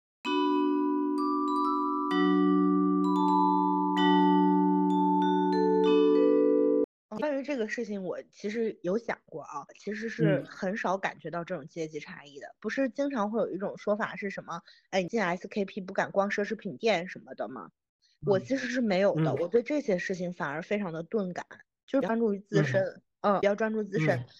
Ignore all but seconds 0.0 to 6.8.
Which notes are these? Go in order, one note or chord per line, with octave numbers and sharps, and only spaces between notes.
B3 D4 F#4 B5
D6
B5
D6
E6
F#3 D4 F#4 D6
B5
A5
B5
F#3 D4 F#4 A5
A5
F#4
A4
B3 D4 F#4 A4
B4